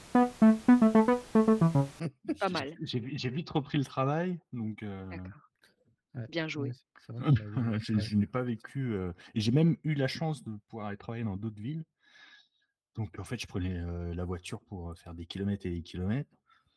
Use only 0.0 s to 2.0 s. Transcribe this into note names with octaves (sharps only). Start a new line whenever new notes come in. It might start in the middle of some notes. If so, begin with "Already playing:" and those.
B3
A3
B3
A3
A3
B3
A3
A3
E3
C#3